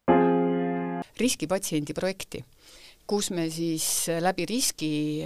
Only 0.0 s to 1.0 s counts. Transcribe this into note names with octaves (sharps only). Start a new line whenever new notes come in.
F3 C4 F4 G#4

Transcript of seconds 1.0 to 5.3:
riskipatsiendi projekti, kus me siis äh, läbi riski